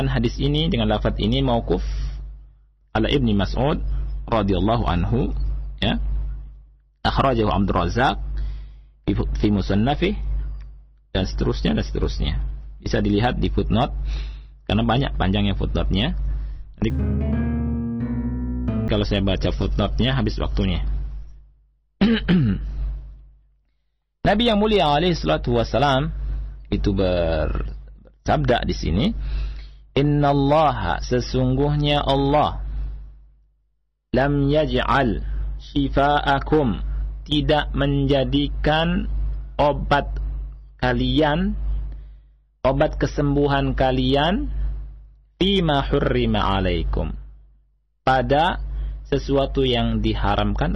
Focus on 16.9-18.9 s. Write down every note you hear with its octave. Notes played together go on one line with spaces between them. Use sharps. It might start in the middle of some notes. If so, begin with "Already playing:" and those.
Already playing: D2 C3
G#2 G#3
A3
A#2 A#3
B1 B2
A2 A3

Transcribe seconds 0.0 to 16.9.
hadis ini dengan lafaz ini mauquf ala Ibni Mas'ud radhiyallahu anhu ya akhrajahu Abdul Razzaq fi musannafih dan seterusnya dan seterusnya bisa dilihat di footnote karena banyak panjangnya footnote-nya. Nanti